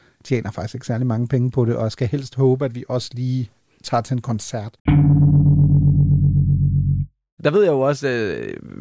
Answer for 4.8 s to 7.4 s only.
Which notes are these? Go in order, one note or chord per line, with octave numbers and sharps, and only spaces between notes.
F#1 D3 C#4 D4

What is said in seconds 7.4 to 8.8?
Der ved jeg jo også, øh,